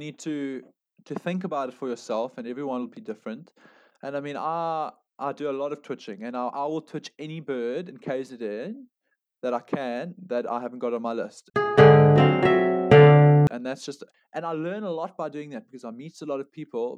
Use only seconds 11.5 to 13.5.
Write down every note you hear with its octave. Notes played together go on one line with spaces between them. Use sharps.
G#4
G#2 D3 G#4 G5
F#3 C4 F5
F#3 E5
D3 D5 F5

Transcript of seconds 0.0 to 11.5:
need to to think about it for yourself and everyone will be different and i mean i i do a lot of twitching and i, I will twitch any bird in kzn that I can that I haven't got on my list.